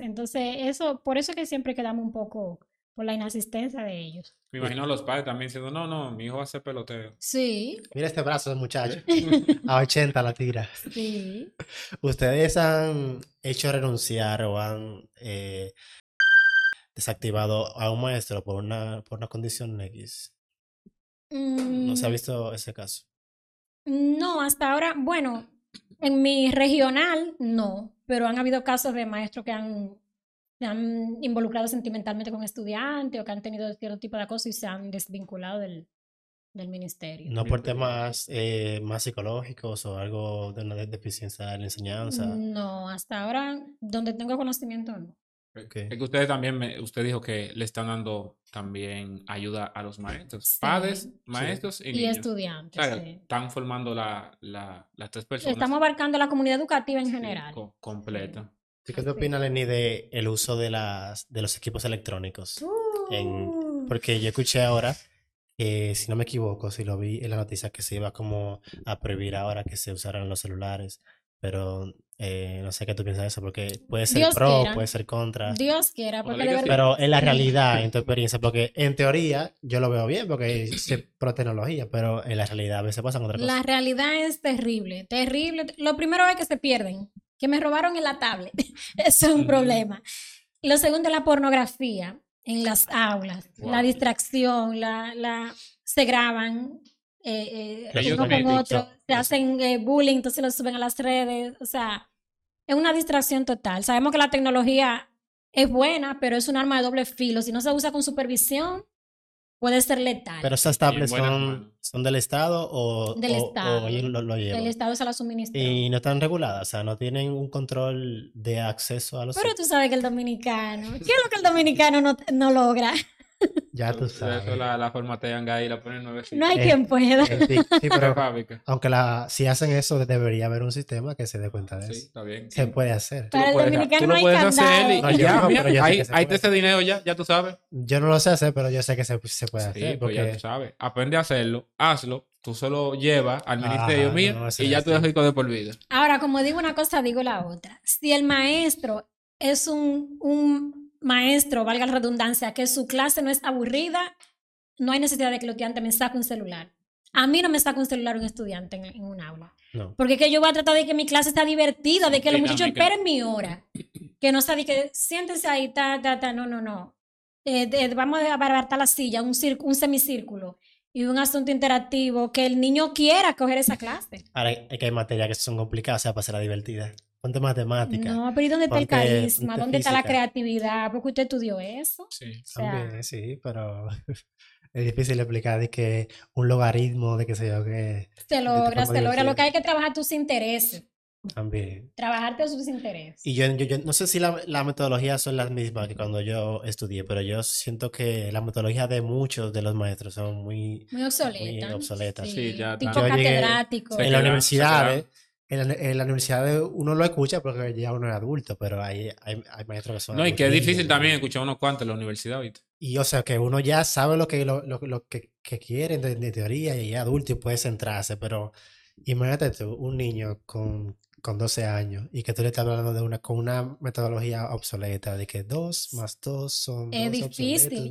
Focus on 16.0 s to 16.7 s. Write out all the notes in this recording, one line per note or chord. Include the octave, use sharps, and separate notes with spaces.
G6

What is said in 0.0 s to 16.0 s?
Entonces, eso, por eso es que siempre quedamos un poco por la inasistencia de ellos. Me imagino a los padres también diciendo, no, no, mi hijo va a ser pelotero. Sí, Mira este brazo del muchacho. A 80 la tira. sí. ¿Ustedes han hecho renunciar o han eh,